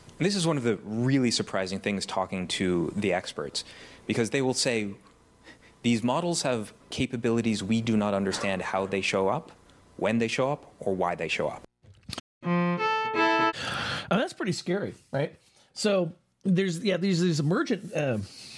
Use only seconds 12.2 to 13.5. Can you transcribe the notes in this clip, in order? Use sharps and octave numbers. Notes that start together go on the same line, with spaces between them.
F3
A4
E4 A4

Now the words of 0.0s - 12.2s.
And this is one of the really surprising things talking to the experts, because they will say these models have capabilities we do not understand how they show up, when they show up, or why they show up.